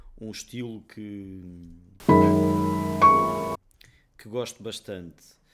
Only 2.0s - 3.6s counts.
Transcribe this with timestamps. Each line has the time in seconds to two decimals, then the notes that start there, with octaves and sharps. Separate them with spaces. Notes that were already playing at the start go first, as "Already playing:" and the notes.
2.09 F#2 D#3 G#3 B5
3.02 C#6